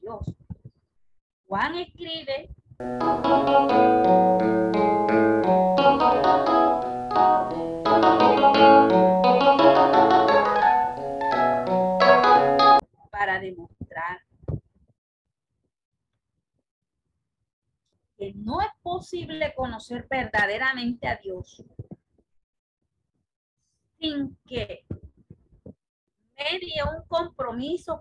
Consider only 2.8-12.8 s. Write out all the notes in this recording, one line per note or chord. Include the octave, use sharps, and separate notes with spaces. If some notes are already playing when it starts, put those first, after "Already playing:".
Already playing: B2
D#2 E4 G#4
C#4 E4
C#3
C#4
A2 B3
F#3
A2
G#3
A2
F#3
D#2 C#4
B3 D#4
C#3
D#4 F#4
B3 E4 G#4
B2
G#4
G#2 D#4 F#4
E3
A2 E4 G#4
D#4 F#4
G#3 B3 D#4
C#4
A2 C#4
F#3
B3
C#4
C#3 C#4 E4
D#4 F#4
A2 F#4 A4
F#4 A4
G#3 A4 C#5
B4 D#5
G#5
B3 F#5 A5
C#3
A5
B2 E5 G#5
F#3
B3 C#5 E5
G#4 B4
C#3
G#4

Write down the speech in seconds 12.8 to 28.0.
para demostrar que no es posible conocer verdaderamente a Dios sin que medie un compromiso